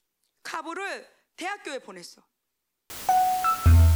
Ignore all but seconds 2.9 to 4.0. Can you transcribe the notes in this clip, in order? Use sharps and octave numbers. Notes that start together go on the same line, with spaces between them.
F#5
E6
E2